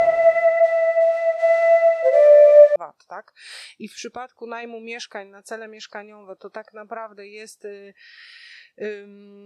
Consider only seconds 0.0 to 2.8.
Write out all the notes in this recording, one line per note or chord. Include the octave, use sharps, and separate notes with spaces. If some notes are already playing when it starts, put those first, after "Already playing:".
Already playing: E5
E5
E5
E5
C5
D5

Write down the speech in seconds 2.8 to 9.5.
VAT, tak? I w przypadku najmu mieszkań na cele mieszkaniowe to tak naprawdę jest y, y,